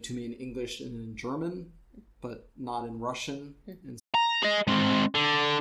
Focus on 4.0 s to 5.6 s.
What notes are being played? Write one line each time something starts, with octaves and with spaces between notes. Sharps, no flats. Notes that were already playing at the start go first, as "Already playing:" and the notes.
A#5
G#4 D#5
G#3 C4
D3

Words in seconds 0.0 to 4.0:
to me in English and in German, but not in Russian. And